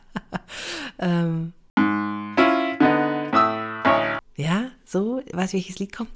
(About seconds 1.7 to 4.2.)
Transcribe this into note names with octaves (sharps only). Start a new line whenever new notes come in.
G#2
C#4 E4 F4
D3 B3 D#4
A2 E5 D#6 E6
A1 D2 C#5 D#5